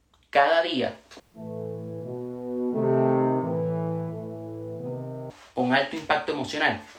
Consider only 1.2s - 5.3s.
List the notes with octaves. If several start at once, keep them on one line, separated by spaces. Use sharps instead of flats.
A2 E3 A3
B2
C3 D#3 A3
A2 E3
A2 E3 A3
C3 D#3 B3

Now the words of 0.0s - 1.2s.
cada día